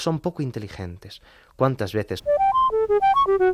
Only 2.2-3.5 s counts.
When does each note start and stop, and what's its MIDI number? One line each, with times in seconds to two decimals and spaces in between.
2.27 2.37 74
2.39 2.51 79
2.53 2.70 84
2.72 2.84 69
2.89 2.97 68
3.01 3.14 79
3.15 3.25 85
3.27 3.36 67
3.39 3.49 66